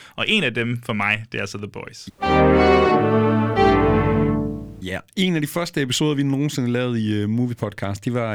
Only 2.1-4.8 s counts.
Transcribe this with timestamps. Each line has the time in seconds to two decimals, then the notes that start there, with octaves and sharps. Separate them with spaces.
2.22 D#2 D#3 G3 C4 G4
2.57 F#4
2.90 A2 A3 D4
3.57 A1 G2 D3 A3 G4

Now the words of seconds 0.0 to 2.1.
Og en af dem for mig, det er altså The Boys.